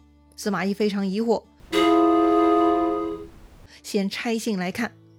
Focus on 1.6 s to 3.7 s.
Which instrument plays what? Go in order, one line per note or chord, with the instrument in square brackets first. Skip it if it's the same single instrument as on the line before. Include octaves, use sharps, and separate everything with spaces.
[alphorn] F3 [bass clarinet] E4 [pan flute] G#4